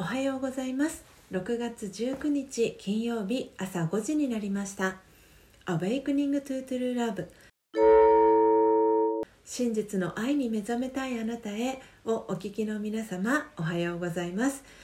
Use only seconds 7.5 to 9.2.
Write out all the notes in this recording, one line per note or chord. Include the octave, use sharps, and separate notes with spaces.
E4 A4 C#5 A#5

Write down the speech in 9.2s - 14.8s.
真実の愛に目覚めたいあなたへをお聞きの皆様おはようございます。